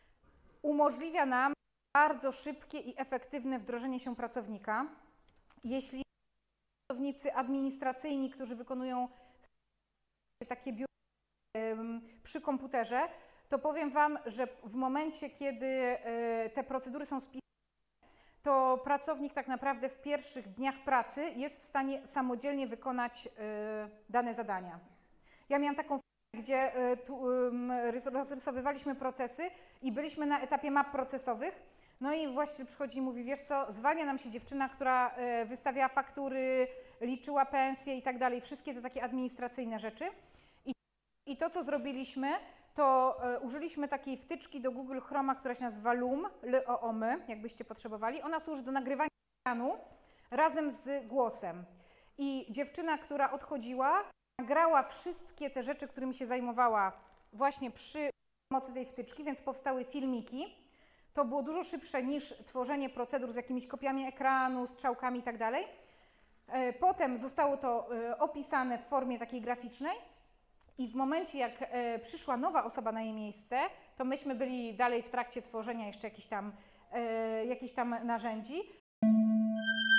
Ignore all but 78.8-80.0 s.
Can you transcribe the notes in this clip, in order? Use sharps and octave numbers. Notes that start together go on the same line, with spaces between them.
A3
G6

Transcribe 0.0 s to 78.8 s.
umożliwia nam bardzo szybkie i efektywne wdrożenie się pracownika. Jeśli pracownicy administracyjni, którzy wykonują takie biuro przy komputerze, to powiem Wam, że w momencie, kiedy e, te procedury są spisane, to pracownik tak naprawdę w pierwszych dniach pracy jest w stanie samodzielnie wykonać e, dane zadania. Ja miałam taką gdzie e, rozrysowywaliśmy procesy i byliśmy na etapie map procesowych. No i właśnie przychodzi i mówi, wiesz co, zwalnia nam się dziewczyna, która wystawiała faktury, liczyła pensje i tak dalej, wszystkie te takie administracyjne rzeczy. I, to, co zrobiliśmy, to e, użyliśmy takiej wtyczki do Google Chroma, która się nazywa Loom, LOOM, jakbyście potrzebowali. Ona służy do nagrywania ekranu razem z głosem. I dziewczyna, która odchodziła, nagrała wszystkie te rzeczy, którymi się zajmowała właśnie przy pomocy tej wtyczki, więc powstały filmiki. To było dużo szybsze niż tworzenie procedur z jakimiś kopiami ekranu, strzałkami itd. Tak e, potem zostało to e, opisane w formie takiej graficznej i w momencie, jak e, przyszła nowa osoba na jej miejsce, to myśmy byli dalej w trakcie tworzenia jeszcze jakichś tam, e, jakichś tam narzędzi.